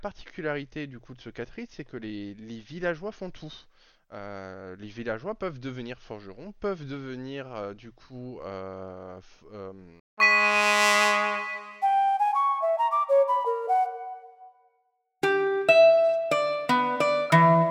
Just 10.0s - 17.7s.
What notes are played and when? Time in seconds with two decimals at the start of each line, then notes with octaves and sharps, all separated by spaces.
10.20 G#3 C#6 B6 D#7
11.82 G5
12.19 G#5
12.34 C#6
12.62 E5
12.78 A#5
12.91 D6
13.09 C#5
13.28 B5
13.46 A#4
13.69 F#5
15.23 G4
15.69 E5
16.31 D5
16.69 B3
17.00 D5
17.32 E3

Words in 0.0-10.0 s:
particularité du coup de ce cartridge, c'est que les, les villageois font tout. Euh, les villageois peuvent devenir forgerons, peuvent devenir euh, du coup euh,